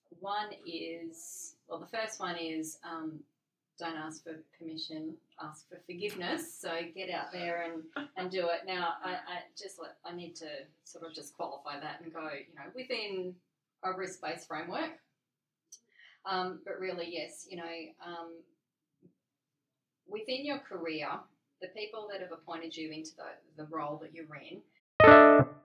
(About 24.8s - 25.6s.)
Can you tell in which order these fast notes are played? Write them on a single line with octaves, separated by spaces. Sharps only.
D#5 A4 D4 E5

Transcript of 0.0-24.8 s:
one is, well, the first one is um, don't ask for permission. ask for forgiveness. So get out there and, and do it. Now, I, I just I need to sort of just qualify that and go, you know, within a risk based framework. Um, but really, yes, you know, um, within your career, the people that have appointed you into the, the role that you're in,